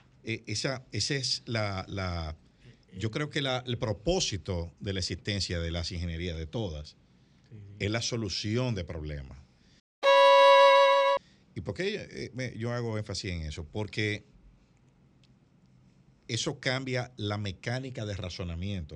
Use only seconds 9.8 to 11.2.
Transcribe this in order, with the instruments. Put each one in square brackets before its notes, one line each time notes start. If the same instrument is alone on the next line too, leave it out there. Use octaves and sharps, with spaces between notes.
[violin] C#5 B5